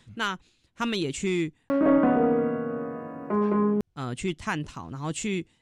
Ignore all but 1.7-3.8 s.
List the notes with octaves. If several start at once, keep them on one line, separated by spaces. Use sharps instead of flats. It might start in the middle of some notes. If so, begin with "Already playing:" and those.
Already playing: C#4
D#4
C#4
B3
A#3
G#3
G#3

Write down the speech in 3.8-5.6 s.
呃，去探讨，然后去